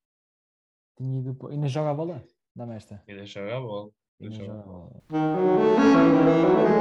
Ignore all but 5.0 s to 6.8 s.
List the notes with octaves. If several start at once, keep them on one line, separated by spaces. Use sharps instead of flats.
D#3
F#3
A3
C#4
E3
D#3
E3
F#3
A3
G#3